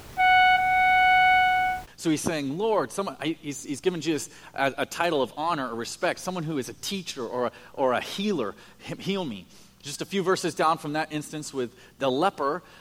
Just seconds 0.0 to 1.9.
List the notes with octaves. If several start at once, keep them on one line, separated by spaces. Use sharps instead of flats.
F#5
F#5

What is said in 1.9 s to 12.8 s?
So he's saying, Lord, someone, he's, he's given Jesus a, a, title of honor or respect, someone who is a teacher or a, or a healer, heal me. Just a few verses down from that instance with the leper,